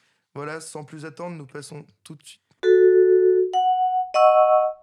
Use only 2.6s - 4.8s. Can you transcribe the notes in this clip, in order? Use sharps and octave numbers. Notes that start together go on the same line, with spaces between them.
F#4 A4
F#5
D#5 F#5 C#6 E6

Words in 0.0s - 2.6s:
Voilà, sans plus attendre, nous passons tout de suite.